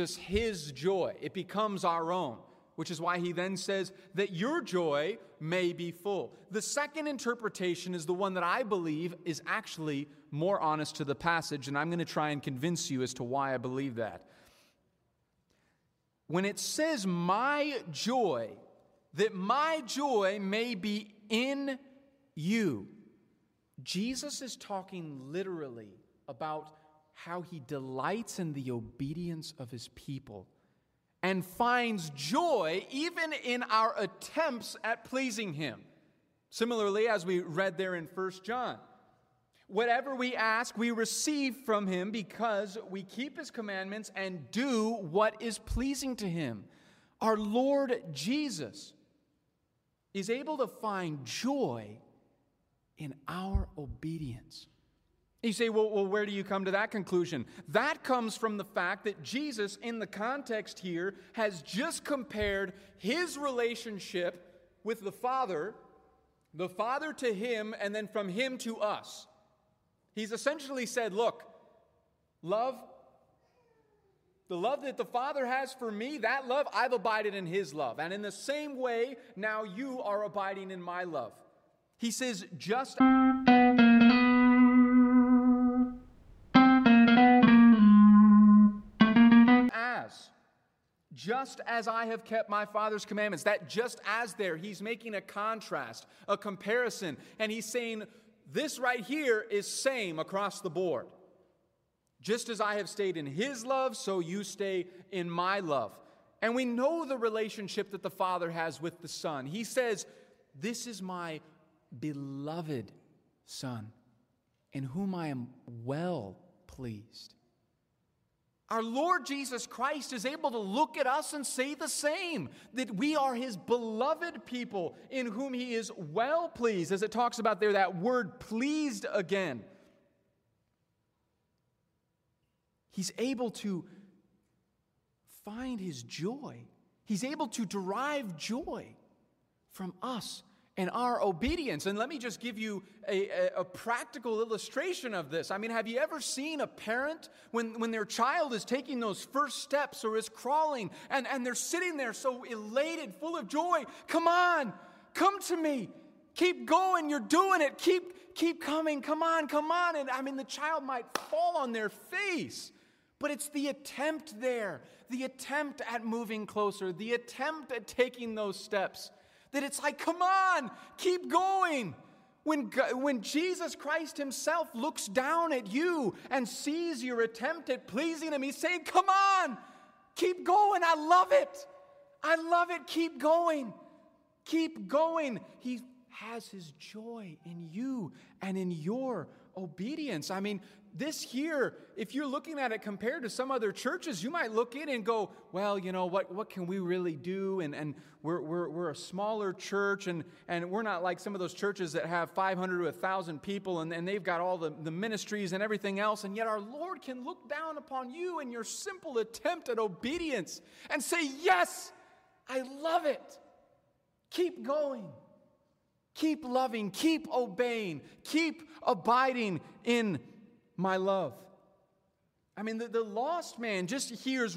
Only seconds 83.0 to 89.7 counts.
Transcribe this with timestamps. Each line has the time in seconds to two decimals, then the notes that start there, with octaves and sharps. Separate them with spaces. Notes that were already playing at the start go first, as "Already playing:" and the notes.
Already playing: C4
83.48 B3
83.78 A#3
84.01 A#3
84.09 B3
86.56 C4
86.86 A#3
87.08 A#3
87.17 B3
87.43 A3
87.48 A#3
87.72 A3
87.79 G#3
89.01 A3
89.16 A#3
89.32 A#3
89.48 B3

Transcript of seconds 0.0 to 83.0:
us His joy. It becomes our own, which is why He then says that your joy may be full. The second interpretation is the one that I believe is actually more honest to the passage, and I'm going to try and convince you as to why I believe that. When it says, My joy, that my joy may be in you, Jesus is talking literally about how he delights in the obedience of his people and finds joy even in our attempts at pleasing him. Similarly, as we read there in 1 John, whatever we ask, we receive from him because we keep his commandments and do what is pleasing to him. Our Lord Jesus is able to find joy in our obedience. You say, well, well, where do you come to that conclusion? That comes from the fact that Jesus, in the context here, has just compared his relationship with the Father, the Father to him, and then from him to us. He's essentially said, look, love, the love that the Father has for me, that love, I've abided in his love. And in the same way, now you are abiding in my love. He says, just